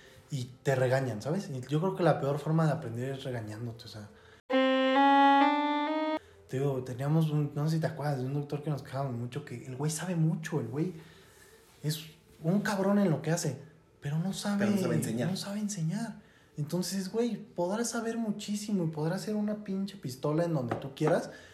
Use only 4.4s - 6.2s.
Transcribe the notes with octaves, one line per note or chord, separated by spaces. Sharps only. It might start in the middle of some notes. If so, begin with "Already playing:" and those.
C4
C#4
D4
D#4